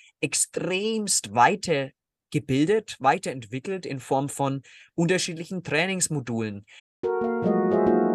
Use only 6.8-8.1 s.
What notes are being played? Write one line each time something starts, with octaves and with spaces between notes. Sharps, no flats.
F#4 A4 A#4
A#3 F5
F3 F#3 G#3 A3 F#4 D#5
F4 G#4 C5 E5
A#3 D#4 F4 F#4 A#4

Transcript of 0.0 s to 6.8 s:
extremst weitergebildet, weiterentwickelt in Form von unterschiedlichen Trainingsmodulen,